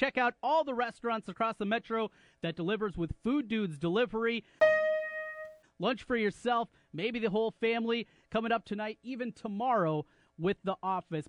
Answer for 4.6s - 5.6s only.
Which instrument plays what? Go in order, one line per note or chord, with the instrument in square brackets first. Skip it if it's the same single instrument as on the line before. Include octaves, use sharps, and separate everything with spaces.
[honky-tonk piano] D#5